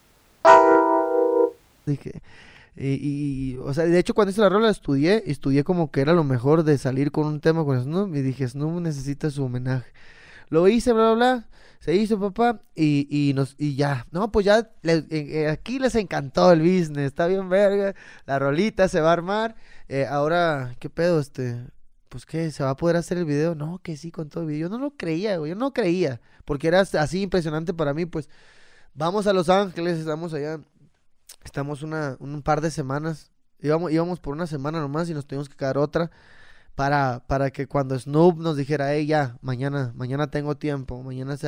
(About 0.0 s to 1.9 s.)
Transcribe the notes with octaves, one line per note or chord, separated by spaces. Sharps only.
E4 G4 A#4 B4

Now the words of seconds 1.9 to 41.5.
Dije. Y, o sea, de hecho, cuando hice la rola, estudié. Estudié como que era lo mejor de salir con un tema con Snoop. Y dije, Snoop necesita su homenaje. Lo hice, bla, bla, bla. Se hizo, papá. Y, y, nos, y ya. No, pues ya. eh, eh, aquí les encantó el business. Está bien, verga. La rolita se va a armar. Eh, ahora, ¿qué pedo? Este. Pues qué, ¿se va a poder hacer el video? No, que sí, con todo el video. Yo no lo creía, güey. Yo no creía. Porque era así impresionante para mí. Pues vamos a Los Ángeles. Estamos allá. Estamos una, un par de semanas. Íbamos, íbamos por una semana nomás y nos tuvimos que quedar otra. Para, para que cuando Snoop nos dijera, hey, ya, mañana, mañana tengo tiempo, mañana se